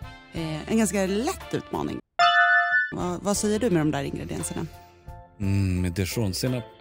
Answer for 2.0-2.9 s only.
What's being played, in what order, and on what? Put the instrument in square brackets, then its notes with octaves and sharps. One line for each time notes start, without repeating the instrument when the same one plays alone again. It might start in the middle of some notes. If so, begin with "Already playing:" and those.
[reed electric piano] F5 D#6 E6 [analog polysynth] F#6 A6